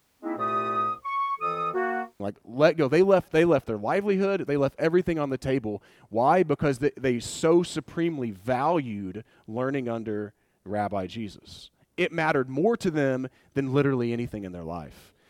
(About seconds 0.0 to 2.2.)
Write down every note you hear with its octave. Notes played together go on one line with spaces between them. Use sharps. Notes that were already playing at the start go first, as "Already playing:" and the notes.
G#3 A#3 C4 D#4 E4
C2 A#2 A3 G4 D#6
C#6
F2 E3 A4 D#6
A#3 F#4